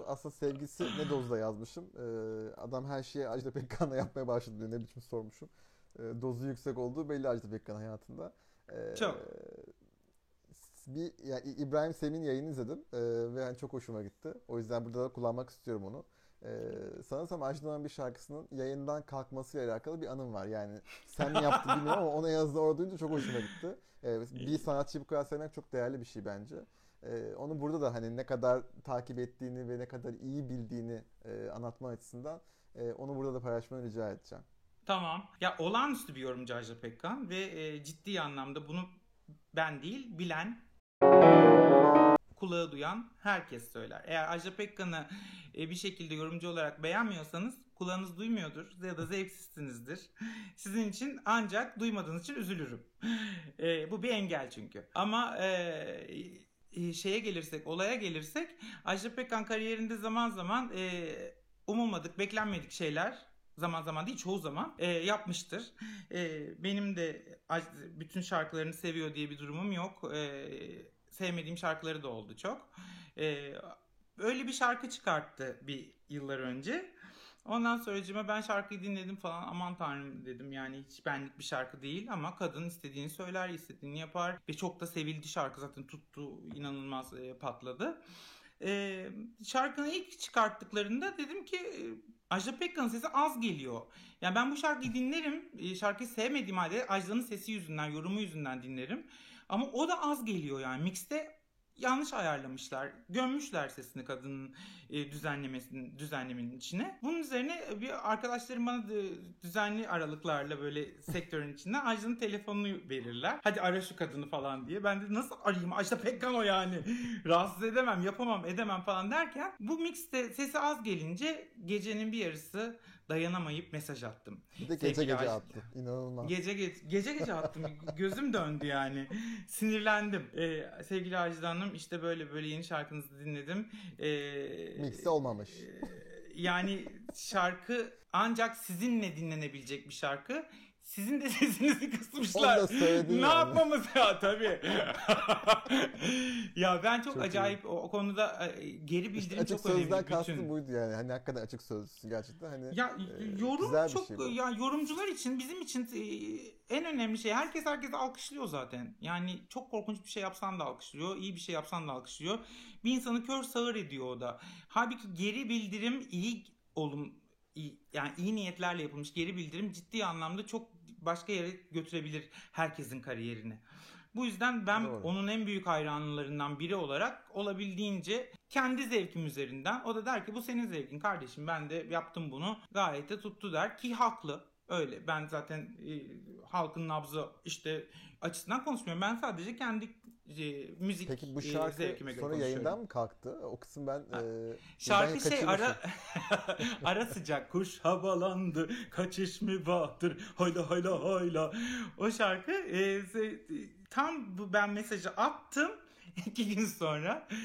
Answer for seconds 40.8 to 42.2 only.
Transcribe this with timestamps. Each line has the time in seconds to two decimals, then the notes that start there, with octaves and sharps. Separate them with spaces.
41.01 C#3 F#3 F#4
41.12 F#3 F#4
41.21 B2 E3 E4
41.32 D4
41.42 A#2
41.56 B2
41.69 C#3
41.82 D3
41.95 D#4